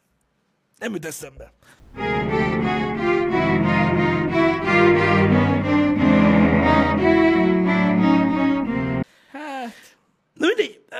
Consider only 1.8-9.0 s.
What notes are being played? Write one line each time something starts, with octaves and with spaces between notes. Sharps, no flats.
D2 C3 F3 G#3 G#4 A#4
G4 A4
F#4 G#4
F4 G4
F2 C3 D#3 G#3 E4 F#4
D#4 F4
D#4 F4
E4 F#4
G2 D#3 G3 F4 G4
F4 G4
B3 C#4
C4 D4
E2 C#3 E3 G#3 C4 D4
C#4 D#4
E4 F#4
A2 F#3
D4 E4
C#4 D#4
C#4 D#4
D2 C3 F3 A#3 C4